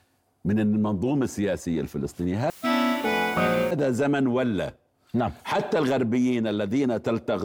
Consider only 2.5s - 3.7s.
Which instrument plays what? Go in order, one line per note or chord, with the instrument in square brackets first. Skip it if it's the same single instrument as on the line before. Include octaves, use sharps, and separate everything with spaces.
[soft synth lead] B3 [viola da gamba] C#4 D4 E4 [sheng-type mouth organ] E5
[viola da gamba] F2 B4 [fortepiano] A3 [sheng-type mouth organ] F#5 [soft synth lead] G#5
[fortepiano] A#1 D#5 D#6 [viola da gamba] F#3 G#3 D#4 [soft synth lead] C5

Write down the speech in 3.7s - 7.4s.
هذا زمن ولا. نعم. حتى الغربيين الذين تلتق...